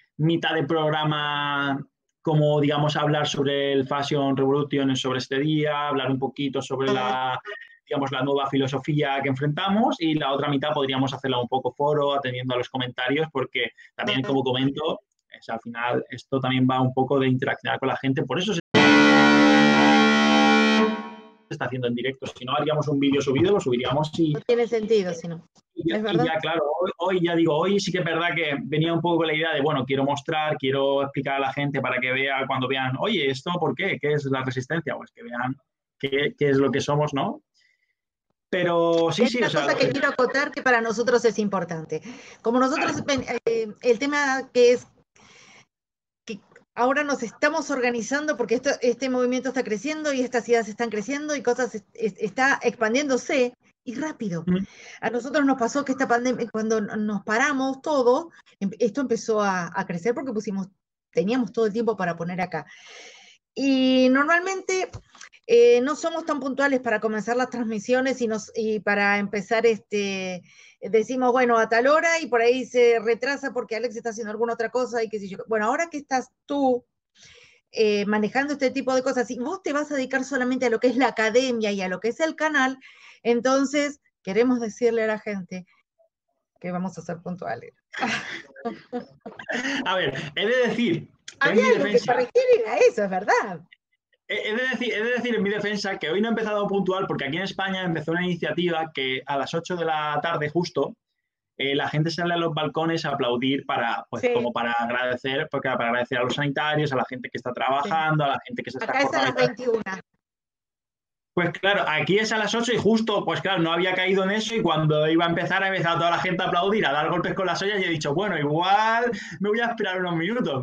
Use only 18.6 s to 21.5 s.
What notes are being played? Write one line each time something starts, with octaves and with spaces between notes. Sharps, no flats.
A3 D4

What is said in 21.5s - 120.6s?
está haciendo en directo. Si no haríamos un vídeo subido, lo subiríamos y... No tiene sentido, si no. Y ya, claro, hoy, ya digo, hoy sí que es verdad que venía un poco con la idea de, bueno, quiero mostrar, quiero explicar a la gente para que vea, cuando vean, oye, ¿esto por qué? ¿Qué es la resistencia? Pues que vean qué, qué es lo que somos, ¿no? Pero sí, sí. Una cosa que quiero acotar que para nosotros es importante. Como nosotros, eh, el tema que es ahora nos estamos organizando porque esto, este movimiento está creciendo y estas ideas están creciendo y cosas está expandiéndose y rápido. A nosotros nos pasó que esta pandemia, cuando nos paramos todo, em, esto empezó a, crecer porque pusimos, teníamos todo el tiempo para poner acá. Y normalmente eh, no somos tan puntuales para comenzar las transmisiones y, nos, y para empezar, este, decimos, bueno, a tal hora y por ahí se retrasa porque Alex está haciendo alguna otra cosa y qué sé yo. Bueno, ahora que estás tú eh, manejando este tipo de cosas y vos te vas a dedicar solamente a lo que es la academia y a lo que es el canal, entonces, queremos decirle a la gente que vamos a ser puntuales. a ver, he de decir. Había algo que se refiere a eso, es verdad. He de, decir, he de decir en mi defensa que hoy no he empezado puntual porque aquí en España empezó una iniciativa que a las 8 de la tarde justo eh, la gente sale a los balcones a aplaudir para, pues, como para agradecer, porque para agradecer a los sanitarios, a la gente que está trabajando, a la gente que se está Acá es a las 21. Pues claro, aquí es a las 8 y justo, pues claro, no había caído en eso y cuando iba a empezar ha empezado toda la gente a aplaudir, a dar golpes con las ollas y he dicho, bueno, igual me voy a esperar unos minutos,